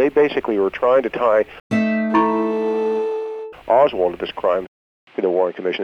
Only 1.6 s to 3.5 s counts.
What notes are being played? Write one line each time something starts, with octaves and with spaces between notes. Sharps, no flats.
A3 D#4 E5
E4 A4 B5 C#6